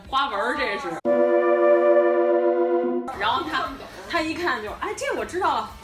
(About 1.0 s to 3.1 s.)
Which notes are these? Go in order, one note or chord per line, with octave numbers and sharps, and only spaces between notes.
B3 F4 D5